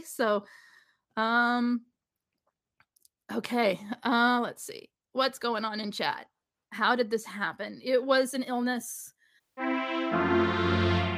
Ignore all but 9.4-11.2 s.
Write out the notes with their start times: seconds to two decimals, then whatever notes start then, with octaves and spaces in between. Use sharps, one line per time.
9.57 C4 E4
10.11 F#2 F3 A3 F4